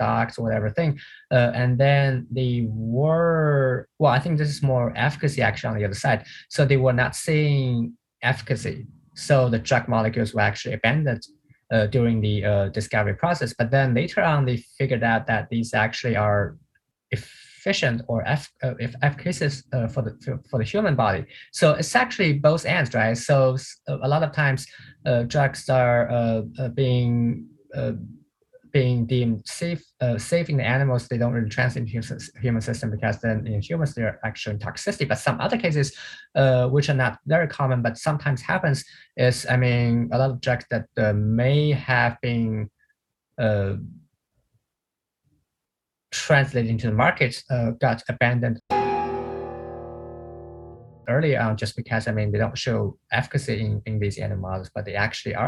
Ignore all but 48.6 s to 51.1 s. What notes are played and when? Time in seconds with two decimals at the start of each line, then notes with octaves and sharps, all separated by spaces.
48.70 D#2 A#2 A#3 B3 G4 G#5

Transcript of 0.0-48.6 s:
dogs or whatever thing. Uh, and then they were, well, I think this is more efficacy actually on the other side. So they were not seeing efficacy. So the drug molecules were actually abandoned uh, during the uh, discovery process. But then later on, they figured out that these actually are efficient or eff- uh, if efficacious uh, for the for the human body. So it's actually both ends, right? So a lot of times uh, drugs are uh, uh, being uh, being deemed safe safe in the animals. They don't really translate into human system because then in humans they're actually toxicity. But some other cases, which are not very common but sometimes happens, is I mean a lot of drugs that may have been translated into the market uh, got abandoned